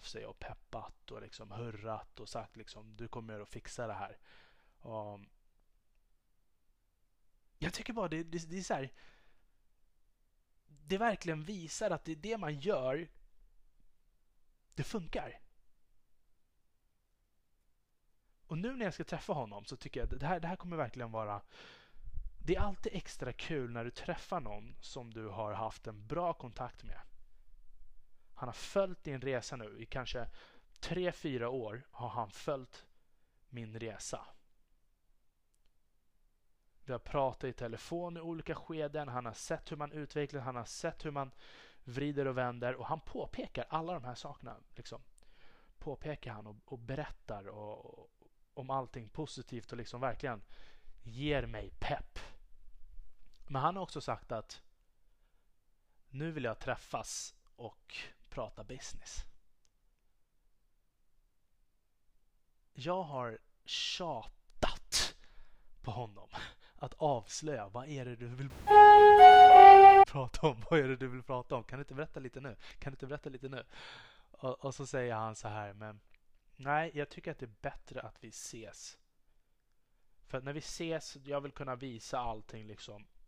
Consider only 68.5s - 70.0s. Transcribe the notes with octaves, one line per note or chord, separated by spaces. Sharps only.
G#4
F#5
G4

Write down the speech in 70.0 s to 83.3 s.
prata om? Vad är det du vill prata om? Kan du inte berätta lite nu? Kan du inte berätta lite nu? Och, och så säger han så här, men nej, jag tycker att det är bättre att vi ses. För när vi ses, jag vill kunna visa allting liksom